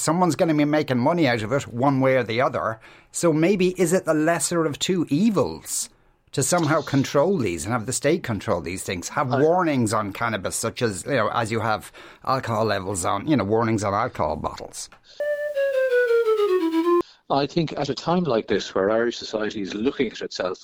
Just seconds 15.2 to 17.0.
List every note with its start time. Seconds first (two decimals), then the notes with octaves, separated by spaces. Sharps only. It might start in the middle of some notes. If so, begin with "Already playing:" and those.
Already playing: D5
15.54 C#5
15.73 C5
15.90 B4
16.07 A#4
16.25 A4
16.37 G#4
16.48 F#4
16.60 E4
16.71 E4
16.83 F4